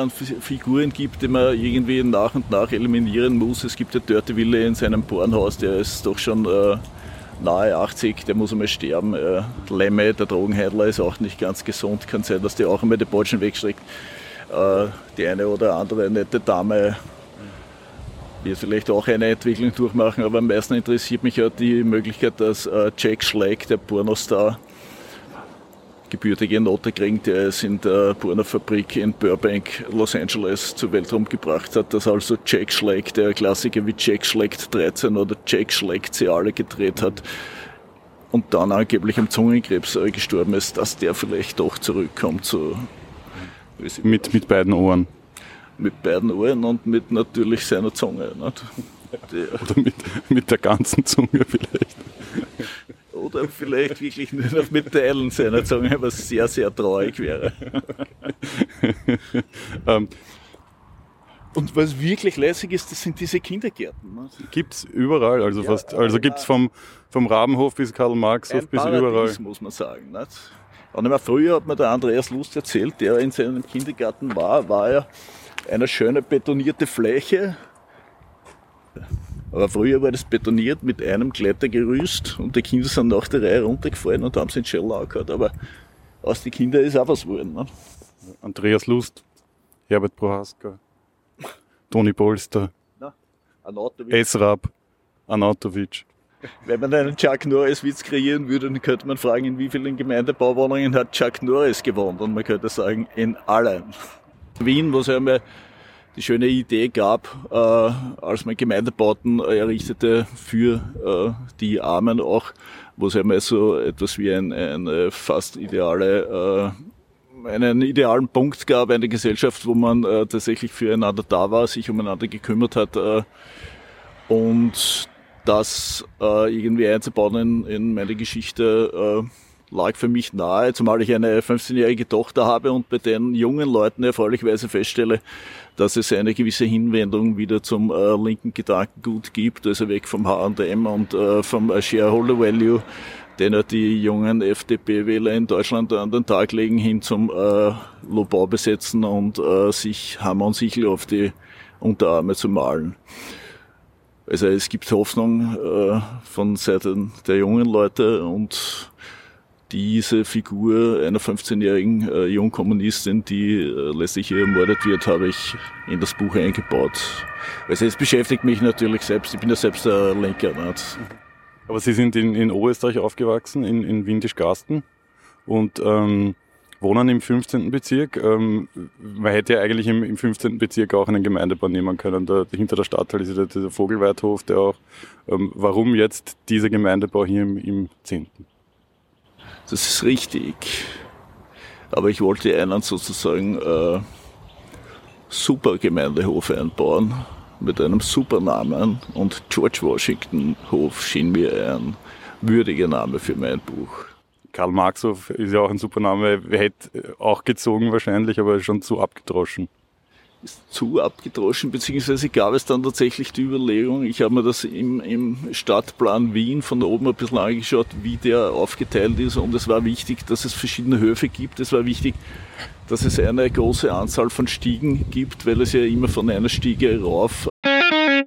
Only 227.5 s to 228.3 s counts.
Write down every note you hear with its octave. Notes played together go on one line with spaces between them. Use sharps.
C#4
F4
D#4
C#4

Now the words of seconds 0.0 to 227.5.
an Figuren gibt, die man irgendwie nach und nach eliminieren muss. Es gibt ja Dörtewille in seinem Pornhaus, der ist doch schon äh, nahe 80, der muss einmal sterben. Äh, Lemme, der Drogenhändler, ist auch nicht ganz gesund. Kann sein, dass der auch einmal die Bolschen wegstreckt. Äh, die eine oder andere nette Dame wird vielleicht auch eine Entwicklung durchmachen, aber am meisten interessiert mich ja die Möglichkeit, dass äh, Jack Schleck, der Pornostar, gebürtige Note kriegt, der es in der Pornofabrik in Burbank, Los Angeles zur Welt gebracht hat, dass also Jack Schleck, der Klassiker wie Jack schlägt 13 oder Jack schlägt sie alle gedreht hat und dann angeblich am Zungenkrebs äh, gestorben ist, dass der vielleicht doch zurückkommt zu mit, mit beiden Ohren mit beiden Ohren und mit natürlich seiner Zunge. Nicht? Oder mit, mit der ganzen Zunge vielleicht. Oder vielleicht wirklich nur noch mit Teilen seiner Zunge, was sehr, sehr traurig wäre. ähm, und was wirklich lässig ist, das sind diese Kindergärten. Ne? Gibt es überall, also ja, fast, also gibt es vom, vom Rabenhof bis Karl Marxhof bis Paradies, überall. muss man sagen. Nicht? Und immer früher hat mir der Andreas Lust erzählt, der in seinem Kindergarten war, war er eine schöne betonierte Fläche. Aber früher war das betoniert mit einem Klettergerüst und die Kinder sind nach der Reihe runtergefallen und haben sich in Schell gehabt. Aber aus den Kindern ist auch was geworden. Ne? Andreas Lust, Herbert Prohaska, Toni Polster, Esrab, Anatovic. Wenn man einen Chuck Norris Witz kreieren würde, dann könnte man fragen, in wie vielen Gemeindebauwohnungen hat Chuck Norris gewohnt? Und man könnte sagen, in allen. Wien, wo es einmal die schöne Idee gab, äh, als man Gemeindebauten errichtete für äh, die Armen auch, wo es einmal so etwas wie ein, ein äh, fast ideale äh, einen idealen Punkt gab, eine Gesellschaft, wo man äh, tatsächlich füreinander da war, sich umeinander gekümmert hat äh, und das äh, irgendwie einzubauen in, in meine Geschichte äh, lag für mich nahe, zumal ich eine 15-jährige Tochter habe und bei den jungen Leuten erfreulicherweise feststelle, dass es eine gewisse Hinwendung wieder zum äh, linken Gedankengut gibt, also weg vom H&M und äh, vom Shareholder Value, den ja die jungen FDP-Wähler in Deutschland an den Tag legen, hin zum äh, Lobau besetzen und äh, sich Hammer und Sichel auf die Unterarme zu malen. Also es gibt Hoffnung äh, von Seiten der jungen Leute und diese Figur einer 15-jährigen äh, Jungkommunistin, die äh, letztlich ermordet wird, habe ich in das Buch eingebaut. Also es beschäftigt mich natürlich selbst, ich bin ja selbst ein Lenker. Nicht? Aber Sie sind in, in Oberösterreich aufgewachsen, in, in Windisch-Garsten und ähm, wohnen im 15. Bezirk. Ähm, man hätte ja eigentlich im, im 15. Bezirk auch einen Gemeindebau nehmen können. Da, hinter der Stadtteil ist ja dieser Vogelweidhof, der auch. Ähm, warum jetzt dieser Gemeindebau hier im, im 10.? Das ist richtig. Aber ich wollte einen sozusagen äh, super Gemeindehof einbauen mit einem super Namen und George Washington Hof schien mir ein würdiger Name für mein Buch. Karl Marxhof ist ja auch ein super Name, hätte auch gezogen wahrscheinlich, aber schon zu abgedroschen zu abgedroschen, beziehungsweise gab es dann tatsächlich die Überlegung, ich habe mir das im, im Stadtplan Wien von oben ein bisschen angeschaut, wie der aufgeteilt ist und es war wichtig, dass es verschiedene Höfe gibt, es war wichtig, dass es eine große Anzahl von Stiegen gibt, weil es ja immer von einer Stiege rauf